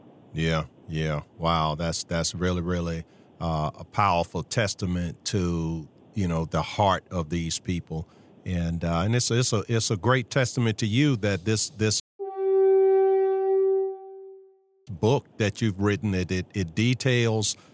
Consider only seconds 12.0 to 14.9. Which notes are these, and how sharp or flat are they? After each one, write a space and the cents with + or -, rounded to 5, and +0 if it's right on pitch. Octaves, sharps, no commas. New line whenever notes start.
G4 -30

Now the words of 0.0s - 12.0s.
Yeah, yeah. Wow, that's that's really really uh, a powerful testament to you know the heart of these people, and uh, and it's it's a it's a great testament to you that this this